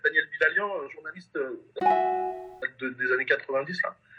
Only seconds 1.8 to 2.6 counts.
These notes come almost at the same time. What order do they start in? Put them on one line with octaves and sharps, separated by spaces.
F#4 G#5 E5